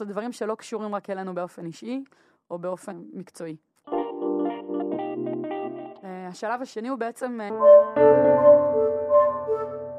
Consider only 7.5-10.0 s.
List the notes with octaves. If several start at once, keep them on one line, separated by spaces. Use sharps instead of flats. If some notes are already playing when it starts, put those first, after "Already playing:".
Already playing: A3
D5 C6
D4 A4
C4
D4
D5 C6
A4
D5 C6
A4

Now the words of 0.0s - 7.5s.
לדברים שלא קשורים רק אלינו באופן אישי או באופן מקצועי. השלב השני הוא בעצם